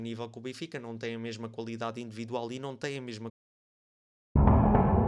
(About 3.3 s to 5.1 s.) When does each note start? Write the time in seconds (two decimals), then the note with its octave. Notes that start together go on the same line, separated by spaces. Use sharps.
4.35 F#1 C#2
4.50 D#2 A2 E3 B3
4.62 F1 D#2 A#2 G#3
4.78 F#2 F3 G3
4.95 E2 A3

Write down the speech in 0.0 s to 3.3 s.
nível que o Benfica, não tem a mesma qualidade individual e não tem a mesma